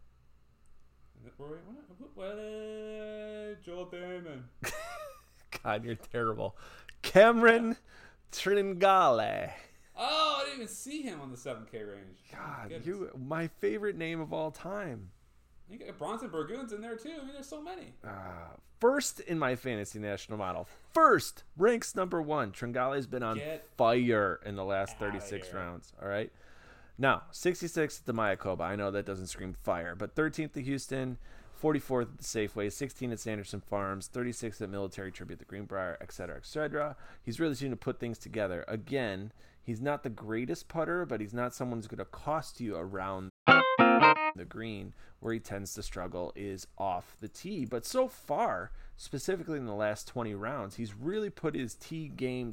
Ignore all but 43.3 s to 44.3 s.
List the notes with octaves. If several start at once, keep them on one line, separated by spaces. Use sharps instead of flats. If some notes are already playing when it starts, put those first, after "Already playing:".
E3 C4 G4 C#5 F6
C5
A#3 C4 F4
D3 D#4 A#4 C5
D#4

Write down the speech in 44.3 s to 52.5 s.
the green. Where he tends to struggle is off the tee. But so far, specifically in the last 20 rounds, he's really put his tee game